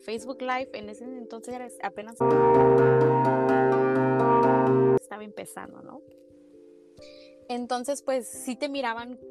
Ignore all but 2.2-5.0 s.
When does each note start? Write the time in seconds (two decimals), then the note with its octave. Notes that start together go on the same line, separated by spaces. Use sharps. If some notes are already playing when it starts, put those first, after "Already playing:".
Already playing: C3 A#3
2.30 D#3
2.54 C3
2.78 C3
3.01 D#3
3.25 C3
3.49 C3
3.72 G4
3.95 C3
4.19 A#3
4.43 C3
4.67 C3